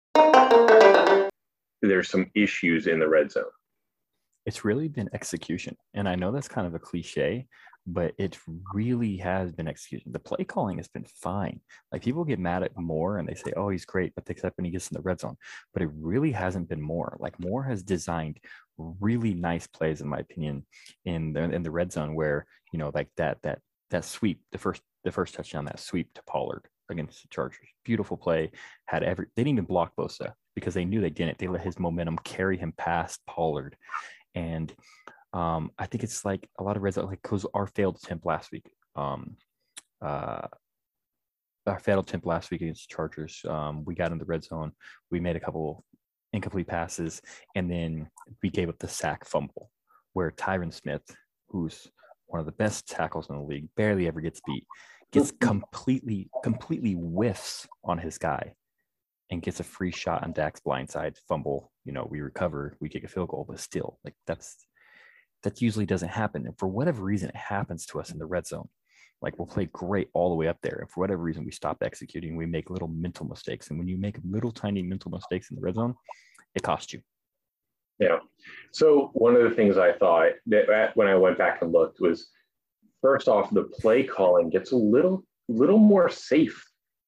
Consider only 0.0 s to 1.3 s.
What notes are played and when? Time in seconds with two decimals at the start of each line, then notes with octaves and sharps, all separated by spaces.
0.15 D#4
0.34 C4
0.51 A#3
0.68 A3
0.81 G3
0.94 F3
1.07 G3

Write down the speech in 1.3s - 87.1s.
there's some issues in the red zone? it's really been execution. And I know that's kind of a cliche, but it really has been execution. The play calling has been fine. Like people get mad at Moore and they say, oh, he's great, but except when he gets in the red zone. But it really hasn't been Moore. Like Moore has designed really nice plays, in my opinion, in the in the red zone where, you know, like that that that sweep, the first the first touchdown, that sweep to Pollard against the Chargers. Beautiful play. Had every they didn't even block Bosa because they knew they didn't. They let his momentum carry him past Pollard. And um, I think it's like a lot of red zone, like because our failed attempt last week. Um, uh, our failed attempt last week against the Chargers. Um, we got in the red zone. We made a couple incomplete passes, and then we gave up the sack fumble where Tyron Smith, who's one of the best tackles in the league, barely ever gets beat, gets completely, completely whiffs on his guy and gets a free shot on Dak's blindside fumble. You know, we recover, we kick a field goal, but still, like that's that usually doesn't happen. And for whatever reason, it happens to us in the red zone. Like we'll play great all the way up there. And for whatever reason, we stop executing, we make little mental mistakes. And when you make little tiny mental mistakes in the red zone, it costs you. Yeah. So one of the things I thought that when I went back and looked was first off, the play calling gets a little little more safe.